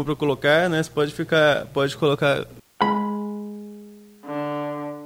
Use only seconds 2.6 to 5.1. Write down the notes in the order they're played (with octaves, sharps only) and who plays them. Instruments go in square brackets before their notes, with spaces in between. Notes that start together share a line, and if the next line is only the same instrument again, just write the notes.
[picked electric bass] G#3 [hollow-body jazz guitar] B5
[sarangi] D3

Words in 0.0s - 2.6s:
para colocar, né, você pode ficar, pode colocar,